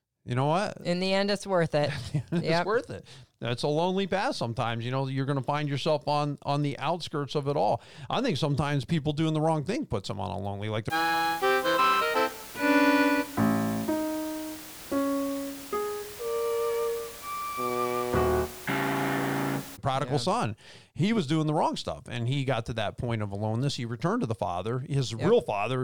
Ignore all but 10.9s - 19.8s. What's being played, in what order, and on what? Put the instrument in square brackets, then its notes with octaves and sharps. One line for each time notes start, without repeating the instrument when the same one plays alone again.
[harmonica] E3 G#5
C4 G4
E3 C5
G3 C6 E6
A#4 D#5
C4 E4 A4
[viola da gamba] C#4 D4 B4
[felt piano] A1
D#4
C#4
G#4
[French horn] A#4 [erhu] D5
[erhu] D6
[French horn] B2
[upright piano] D#1 F#4
[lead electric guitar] C#3 G3